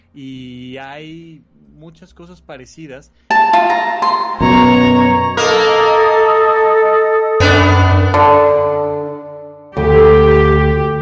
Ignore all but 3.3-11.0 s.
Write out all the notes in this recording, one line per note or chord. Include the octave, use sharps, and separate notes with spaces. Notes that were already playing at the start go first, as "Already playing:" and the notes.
A5
F4
A#5
C6
F#2 B2 C#5 A#5
A#3 A4 A#4 D#5 D#6
F#2 B3 D4
D3
D2 G4